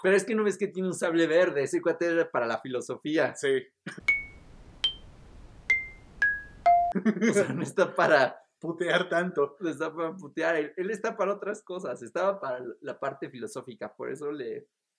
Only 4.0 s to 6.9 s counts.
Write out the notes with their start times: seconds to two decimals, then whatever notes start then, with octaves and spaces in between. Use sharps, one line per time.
4.08 C#7
4.84 G7
5.70 C7
6.22 G#6
6.66 F5